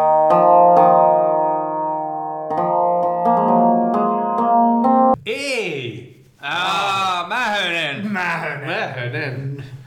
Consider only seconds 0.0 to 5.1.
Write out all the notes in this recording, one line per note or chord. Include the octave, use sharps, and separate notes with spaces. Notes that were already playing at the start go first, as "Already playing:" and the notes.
Already playing: D#3
F3
D#3
D#3
F3
F3
A#3
G#3
F#3
G#3
A#3
C4